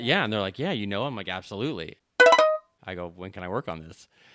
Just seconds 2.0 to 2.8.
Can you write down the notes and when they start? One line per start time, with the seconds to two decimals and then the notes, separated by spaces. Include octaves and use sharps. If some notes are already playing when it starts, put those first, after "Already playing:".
2.20 B4
2.26 E5
2.32 B5
2.39 D#5